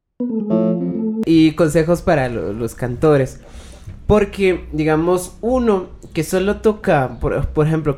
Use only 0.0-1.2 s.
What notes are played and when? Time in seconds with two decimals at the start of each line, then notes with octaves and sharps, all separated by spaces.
0.20 B3
0.29 A3
0.40 G#3
0.50 A2 F3
0.80 F2
0.95 A3